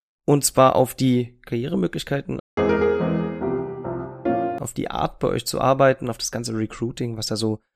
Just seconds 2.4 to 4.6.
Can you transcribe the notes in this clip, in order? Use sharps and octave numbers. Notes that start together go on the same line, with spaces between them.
E2 E3 G#3 C4 G#4
A#4
G#4
E2 E3 G#3 C4
C2 C3 F3 G4
C2 C3 F3
A#2 F3 A#3 C#4 F4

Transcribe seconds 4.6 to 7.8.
auf die Art bei euch zu arbeiten, auf das ganze Recruiting, was da so